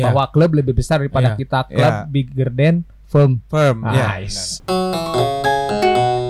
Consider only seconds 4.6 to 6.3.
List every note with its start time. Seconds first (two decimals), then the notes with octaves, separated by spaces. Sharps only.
4.68 F#3 C#6
4.93 E3
5.06 C#6
5.14 B2
5.18 C#3
5.44 C#3 G#5
5.69 G#2
5.82 F#4
5.95 B2